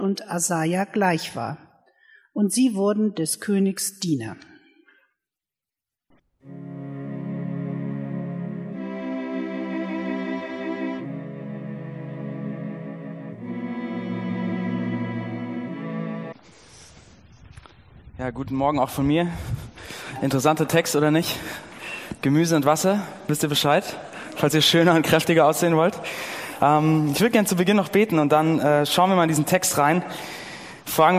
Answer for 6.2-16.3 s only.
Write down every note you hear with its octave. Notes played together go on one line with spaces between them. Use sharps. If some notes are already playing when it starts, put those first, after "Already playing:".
C#3 F3 G#3
G3 C4 E4
C#3 E3 G#3
A#2 F#3 B3 E4
C#3 E3 A3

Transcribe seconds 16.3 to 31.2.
Ja, guten Morgen auch von mir. Interessanter Text oder nicht? Gemüse und Wasser, wisst ihr Bescheid? Falls ihr schöner und kräftiger aussehen wollt. Ähm, ich würde gerne zu Beginn noch beten und dann äh, schauen wir mal in diesen Text rein, fragen,